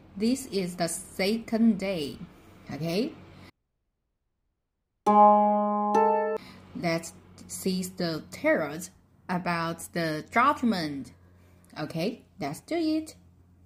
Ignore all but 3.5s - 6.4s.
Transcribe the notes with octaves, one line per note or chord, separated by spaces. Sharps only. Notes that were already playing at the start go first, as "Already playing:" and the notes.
G#3
A4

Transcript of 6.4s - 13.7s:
let's see the tarot about the judgment. Okay, let's do it.